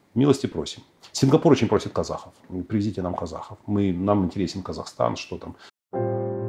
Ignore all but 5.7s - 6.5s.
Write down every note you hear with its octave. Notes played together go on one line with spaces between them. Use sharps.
A2 G3 C4 F4 C5